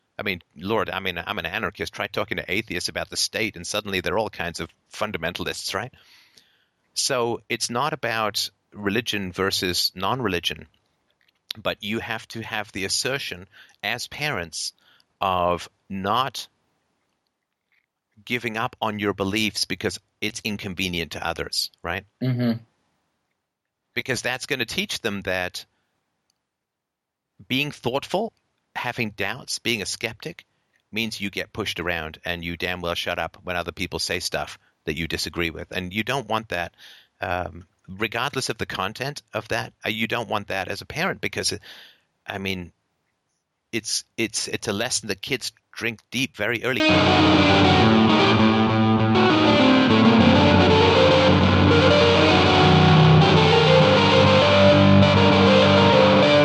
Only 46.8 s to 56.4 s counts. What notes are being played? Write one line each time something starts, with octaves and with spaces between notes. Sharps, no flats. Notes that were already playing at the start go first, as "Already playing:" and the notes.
Already playing: D#4
F#2 D3
F#4
F#2 D3 D#4
D4
F#2 D3 G4
F#4
A2
A2 D#4
G4
A2
A2
A2
F#4
A2 D#4
D4
A2 C4
A2 A3
A#3
F#2 D3 C4
D4
F#2 D3
F#4
A4
F#2 D3 A#4
C5
F#2 D3 C5
F#2 D3
F#2 D3 A#4
C5
D5
F#2 D3 A#4
D#4
F#2 D3 F#4
F#4
F#2 D#3
F#2 D#3
F#2 D#3 G4
A4
F#2 D#3 A#4
C5
G2 D3 C5
A#4
G2 D3 C5
C5
G2 D3 D5
G2 D3
G2 D3 D5
A#4
G2 D3 A#4
C5
G2 D3 D5
A#4
G2 D3 C5
D3 D5